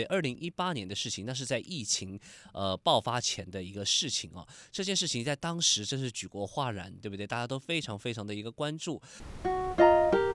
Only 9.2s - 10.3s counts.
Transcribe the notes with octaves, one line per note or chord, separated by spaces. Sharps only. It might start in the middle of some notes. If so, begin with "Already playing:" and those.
F#4
F4 D#5 A#5
G4 A#4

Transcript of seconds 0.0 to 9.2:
二零一八年的事情，那是在疫情呃爆发前的一个事情啊。这件事情在当时真是举国哗然，对不对？大家都非常非常的一个关注，